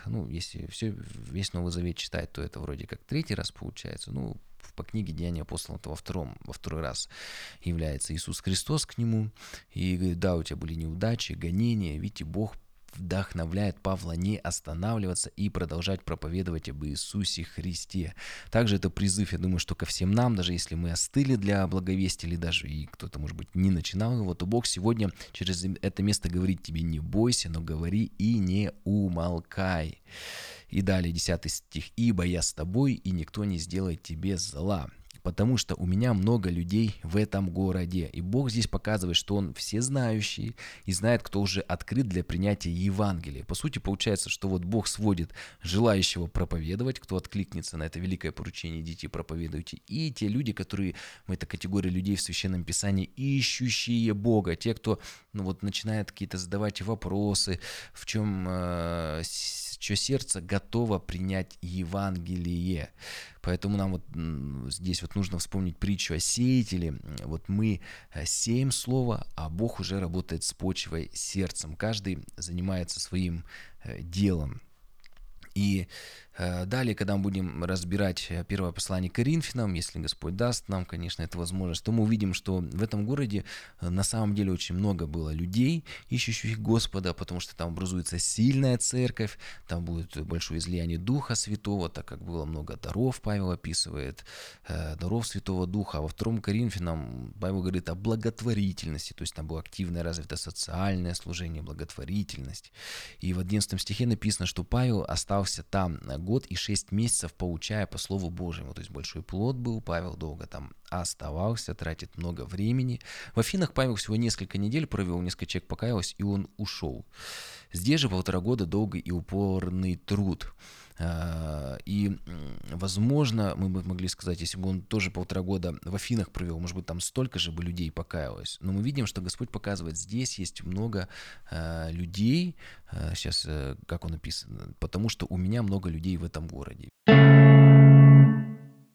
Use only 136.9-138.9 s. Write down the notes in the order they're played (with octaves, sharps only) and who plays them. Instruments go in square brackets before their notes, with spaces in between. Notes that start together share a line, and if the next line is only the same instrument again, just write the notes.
[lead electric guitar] C#3 A3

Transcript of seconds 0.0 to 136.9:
Ну, если все, весь Новый Завет читать, то это вроде как третий раз получается. Ну, по книге Деяния апостола во втором, во второй раз является Иисус Христос к нему и говорит, да, у тебя были неудачи, гонения, видите, Бог вдохновляет Павла не останавливаться и продолжать проповедовать об Иисусе Христе. Также это призыв, я думаю, что ко всем нам, даже если мы остыли для благовестия или даже и кто-то, может быть, не начинал его, то Бог сегодня через это место говорит тебе не бойся, но говори и не умолкай. И далее 10 стих. «Ибо я с тобой, и никто не сделает тебе зла» потому что у меня много людей в этом городе. И Бог здесь показывает, что Он всезнающий и знает, кто уже открыт для принятия Евангелия. По сути, получается, что вот Бог сводит желающего проповедовать, кто откликнется на это великое поручение «Дети проповедуйте», и те люди, которые, это категория людей в Священном Писании, ищущие Бога, те, кто ну, вот, начинает какие-то задавать вопросы, в чем э, чье сердце готово принять Евангелие. Поэтому нам вот здесь вот нужно вспомнить притчу о сеятеле. Вот мы э, сеем слово, а Бог уже работает с почвой сердцем. Каждый занимается своим э, делом. И далее, когда мы будем разбирать э, первое послание Коринфянам, если Господь даст нам, конечно, эту возможность, то мы увидим, что в этом городе э, на самом деле очень много было людей, ищущих Господа, потому что там образуется сильная церковь, там будет большое излияние Духа Святого, так как было много даров, Павел описывает, э, даров Святого Духа. А во втором Коринфянам Павел говорит о благотворительности, то есть там было активное развито социальное служение, благотворительность. И в 11 стихе написано, что Павел остался там год и шесть месяцев, получая по Слову Божьему. То есть большой плод был, Павел долго там оставался, тратит много времени. В Афинах Павел всего несколько недель провел, несколько человек покаялось, и он ушел. Здесь же полтора года долгий и упорный труд. А, и, возможно, мы бы могли сказать, если бы он тоже полтора года в Афинах провел, может быть, там столько же бы людей покаялось. Но мы видим, что Господь показывает, здесь есть много а, людей, сейчас, э, как он написан, потому что у меня много людей в этом городе.